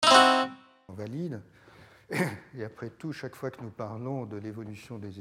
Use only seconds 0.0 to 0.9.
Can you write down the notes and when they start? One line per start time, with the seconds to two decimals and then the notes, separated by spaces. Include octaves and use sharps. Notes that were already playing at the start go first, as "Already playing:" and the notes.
0.03 D#4
0.07 E4
0.11 C4
0.15 F#4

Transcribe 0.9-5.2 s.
valide. Et après tout, chaque fois que nous parlons de l'évolution des